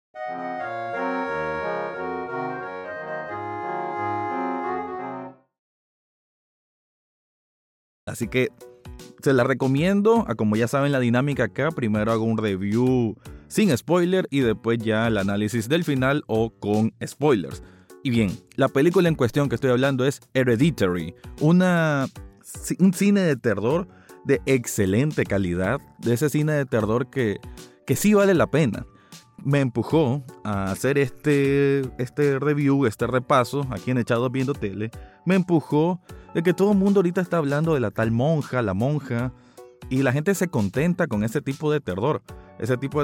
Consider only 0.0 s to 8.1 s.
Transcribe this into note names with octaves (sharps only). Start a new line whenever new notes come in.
D#5 F#5
C#3 F3 C4
D#5 F#5
A#2 C#5 F5
F#3 C4 A#4 C#5
D#2
C#3 F3 G#3
F2 F#4 A#4
C3 D#3 F#4 A#4
C5
F#2 A#4 C#5
C5 D#5
D#3 F#3 A#3
C5 D#5
G#2 F4 G#4
D#3 F#3 A#3
G#2
F#3 C4
F2 F#4
G#4
F#4
C3 F#3 C4 G#4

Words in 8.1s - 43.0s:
Así que se la recomiendo. Como ya saben la dinámica acá, primero hago un review sin spoiler y después ya el análisis del final o con spoilers. Y bien, la película en cuestión que estoy hablando es Hereditary, una, un cine de terror de excelente calidad, de ese cine de terror que, que sí vale la pena. Me empujó a hacer este, este review, este repaso, aquí en Echados Viendo Tele, me empujó de que todo el mundo ahorita está hablando de la tal monja, la monja, y la gente se contenta con ese tipo de terror. Ese tipo